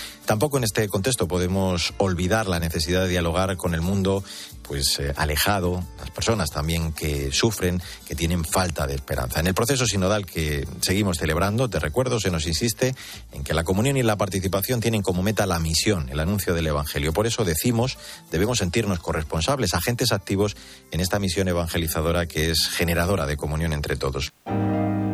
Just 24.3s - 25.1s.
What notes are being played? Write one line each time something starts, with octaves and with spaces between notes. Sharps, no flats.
G#1 G#2 G3 A#3 G5
D#5
F5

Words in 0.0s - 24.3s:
Tampoco en este contexto podemos olvidar la necesidad de dialogar con el mundo pues eh, alejado, las personas también que sufren, que tienen falta de esperanza. En el proceso sinodal que seguimos celebrando, te recuerdo, se nos insiste en que la comunión y la participación tienen como meta la misión, el anuncio del Evangelio. Por eso decimos, debemos sentirnos corresponsables, agentes activos en esta misión evangelizadora que es generadora de comunión entre todos.